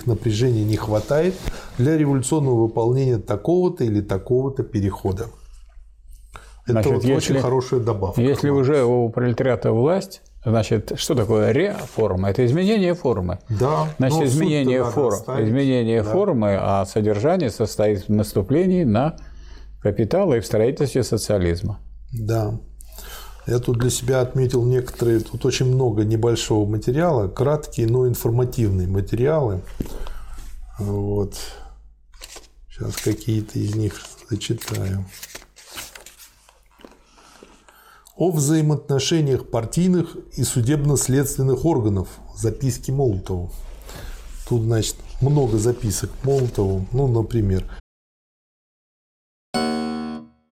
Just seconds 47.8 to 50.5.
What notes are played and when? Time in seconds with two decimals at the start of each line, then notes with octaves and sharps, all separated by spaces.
49.54 D#2 F#5